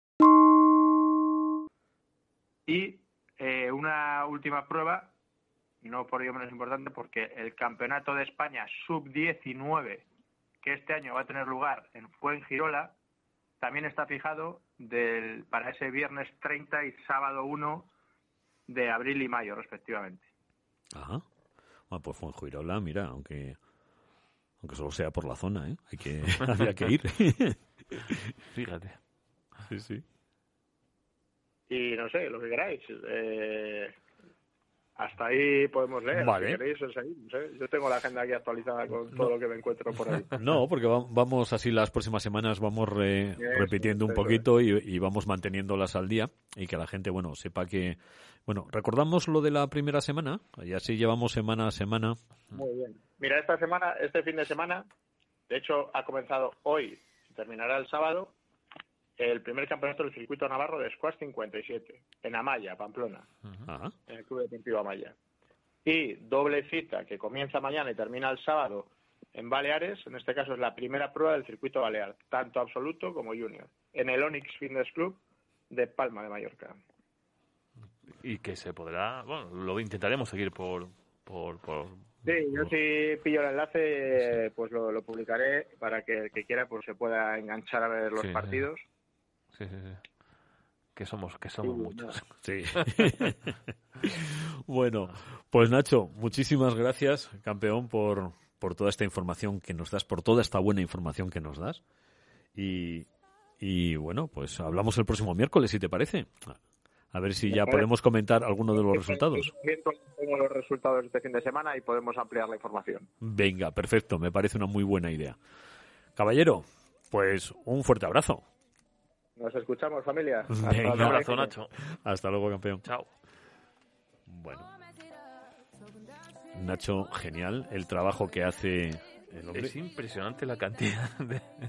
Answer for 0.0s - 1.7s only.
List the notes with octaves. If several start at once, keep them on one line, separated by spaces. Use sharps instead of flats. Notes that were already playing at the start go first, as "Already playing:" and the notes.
D#4 C6 C#6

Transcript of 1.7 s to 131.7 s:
Y eh, una última prueba, no por ello menos importante, porque el Campeonato de España Sub-19, que este año va a tener lugar en Fuengirola, también está fijado para ese viernes 30 y sábado 1 de abril y mayo, respectivamente. Ajá. Bueno, pues Fuengirola, mira, aunque aunque solo sea por la zona, ¿eh? Hay que, había que ir. Fíjate. sí, sí. Y no sé, lo que queráis. Eh, hasta ahí podemos leer. Vale. Si queréis, os seguimos, ¿eh? Yo tengo la agenda aquí actualizada con todo lo que me encuentro por ahí. No, porque va- vamos así las próximas semanas, vamos re- repitiendo un poquito y, y vamos manteniéndolas al día y que la gente, bueno, sepa que... Bueno, recordamos lo de la primera semana y así llevamos semana a semana. Muy bien. Mira, esta semana, este fin de semana, de hecho, ha comenzado hoy y terminará el sábado el primer campeonato del circuito navarro de Squash 57 en Amaya, Pamplona. Ajá. en el Club Deportivo Amaya. Y doble cita que comienza mañana y termina el sábado en Baleares, en este caso es la primera prueba del circuito balear, tanto absoluto como junior, en el Onyx Fitness Club de Palma de Mallorca. Y que se podrá, bueno, lo intentaremos seguir por, por, por Sí, yo si pillo el enlace, pues lo, lo publicaré para que el que quiera pues se pueda enganchar a ver los sí. partidos. sí, sí, sí. que somos, que somos Sí, muchos. Sí. bueno, pues Nacho, muchísimas gracias, campeón, por, por toda esta información que nos das, por toda esta buena información que nos das. Y, y bueno, pues hablamos el próximo miércoles, si te parece. A ver si ya podemos comentar alguno de los resultados. Tengo los resultados de este fin de semana y podemos ampliar la información. Venga, perfecto, me parece una muy buena idea. Caballero, pues un fuerte abrazo. Nos escuchamos, familia. Hasta Venga. Un abrazo. Nacho. Hasta luego, campeón. Chao. Bueno. Nacho, genial el trabajo que hace el hombre. Es impresionante la cantidad de,